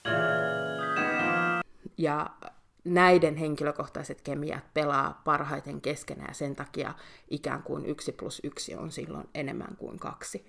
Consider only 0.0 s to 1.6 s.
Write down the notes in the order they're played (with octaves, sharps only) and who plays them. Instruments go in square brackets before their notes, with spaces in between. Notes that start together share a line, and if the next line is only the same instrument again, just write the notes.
[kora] A#2 C#3 E3 [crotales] F6 G#6 F#7
[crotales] D#6 G6 B6
[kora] D#3 B3 [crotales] D6 G#6 E7
[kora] F3 A#3 [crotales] F6